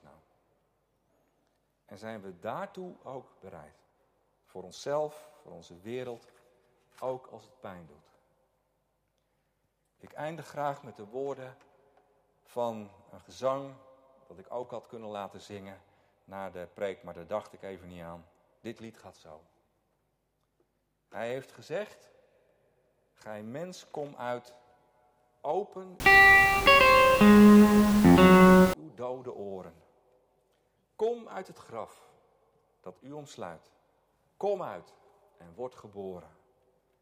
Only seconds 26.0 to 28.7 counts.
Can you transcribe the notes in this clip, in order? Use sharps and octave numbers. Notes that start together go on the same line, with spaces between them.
G4
C#5
C5
G#3
F2
F#3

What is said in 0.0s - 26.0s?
naam. En zijn we daartoe ook bereid? Voor onszelf, voor onze wereld, ook als het pijn doet. Ik eindig graag met de woorden van een gezang dat ik ook had kunnen laten zingen na de preek, maar daar dacht ik even niet aan. Dit lied gaat zo. Hij heeft gezegd, gij mens, kom uit Open